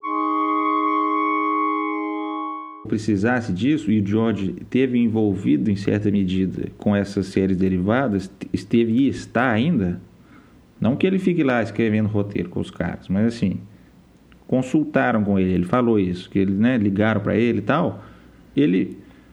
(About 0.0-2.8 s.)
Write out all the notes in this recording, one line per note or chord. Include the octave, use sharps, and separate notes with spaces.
D#4 G#4 C6 C#6